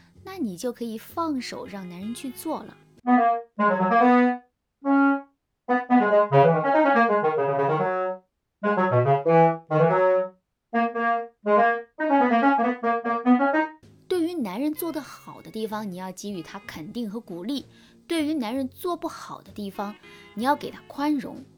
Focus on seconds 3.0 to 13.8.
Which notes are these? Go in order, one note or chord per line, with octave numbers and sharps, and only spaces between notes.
B3
A#3
G#3
F#3
F#3
A#3
B3
C#4
B3
B3
G#3
G#3
C#3
E3
D#3
C#4
D#4
C#4
A#3
G#3
D#3
C#3
C#3
C#3
D#3
F#3
G#3
F#3
B2
C#3
E3
D#3
E3
F#3
A#3
A#3
G#3
A#3
D#4
C#4
B3
A#3
C#4
A#3
B3
A#3
A#3
B3
C#4
D#4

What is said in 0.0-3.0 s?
那你就可以放手让男人去做了。